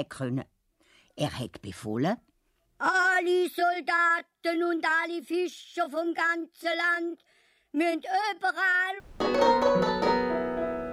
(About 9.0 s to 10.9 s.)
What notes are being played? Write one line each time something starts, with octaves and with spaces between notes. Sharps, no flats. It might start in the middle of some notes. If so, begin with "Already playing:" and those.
B3 F#4 G#4
C#5
A#4 C5
B3
B4 C#5
F#3
A4 B4
B3 G#4 A#4
E4
E4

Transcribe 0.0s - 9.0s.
konnte. Er hat befohlen, Alle Soldaten und alle Fischer vom ganzen Land müssen überall